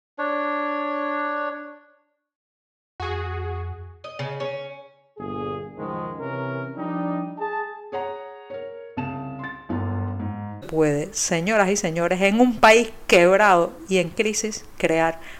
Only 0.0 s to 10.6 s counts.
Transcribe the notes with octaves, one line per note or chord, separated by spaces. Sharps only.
D4 C#5
F2 F#4 G#4
D#5
C#3
C#4
G1 A#2 G#4
C#2 F#2 D#3 F3 G#3
C3 E3 C#4 A#4
F3 G3 D4 D#4
G#4 A5
G#4 C#5 F#5 A#5
A#4 C#5
C2 C#3 A5 E7
C6 A6
G1 F#2 F4
G#2